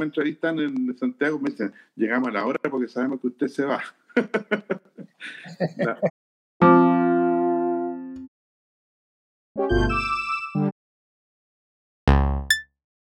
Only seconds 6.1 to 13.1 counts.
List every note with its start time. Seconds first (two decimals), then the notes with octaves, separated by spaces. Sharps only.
6.62 F3 C4 F4 D6
9.56 G#3 C#4 G4
9.69 G1 B2 A3 F4 G6
9.89 D6 E6 E7
10.55 D3 G3
12.08 C#2
12.50 A6